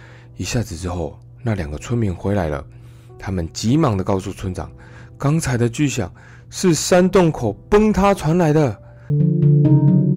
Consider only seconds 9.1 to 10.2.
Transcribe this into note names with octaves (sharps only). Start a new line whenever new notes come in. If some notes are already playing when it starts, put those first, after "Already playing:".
Already playing: D3
F3
D3
C#3 D#4
F#3